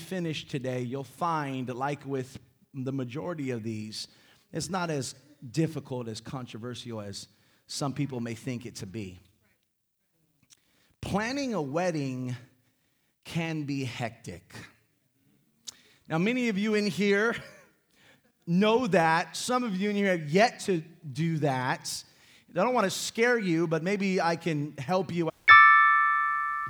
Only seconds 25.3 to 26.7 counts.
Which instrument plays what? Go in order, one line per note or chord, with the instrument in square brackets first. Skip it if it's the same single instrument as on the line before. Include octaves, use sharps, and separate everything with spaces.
[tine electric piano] D6 E6 A6 C#7